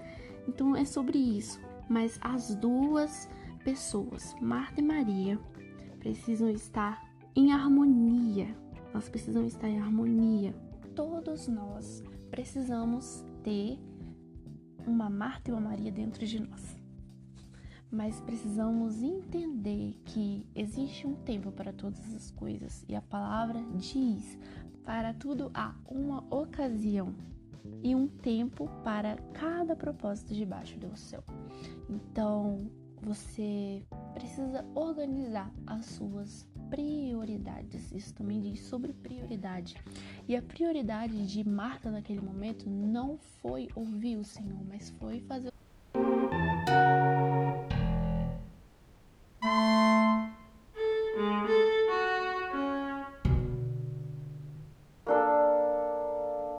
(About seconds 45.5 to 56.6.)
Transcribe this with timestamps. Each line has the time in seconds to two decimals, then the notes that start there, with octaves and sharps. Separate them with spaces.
45.95 A#3 C4 G4
46.32 E2 A5
46.67 C#3 F#4 A#4
47.70 E1
49.43 A3 C6
50.76 A4
51.16 G#3
51.47 A4
51.89 F#4
52.51 C#4
53.25 B2 D3
55.07 A#3 D4 A4